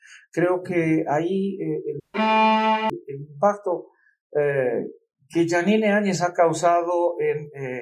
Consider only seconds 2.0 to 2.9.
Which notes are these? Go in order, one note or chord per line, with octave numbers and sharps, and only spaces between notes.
A3